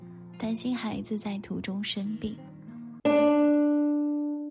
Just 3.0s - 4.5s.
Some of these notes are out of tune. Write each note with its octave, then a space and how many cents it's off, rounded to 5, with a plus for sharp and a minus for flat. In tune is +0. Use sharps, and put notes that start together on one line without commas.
D4 +5